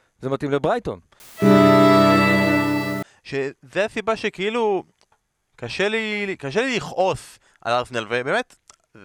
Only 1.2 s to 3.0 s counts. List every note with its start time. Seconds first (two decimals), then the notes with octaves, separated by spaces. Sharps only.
1.42 G2 C3 G3 D4 E4 G#4 E5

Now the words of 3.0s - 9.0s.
שזה הסיבה שכאילו קשה לי, קשה לי לכעוס על ארסנל, ובאמת,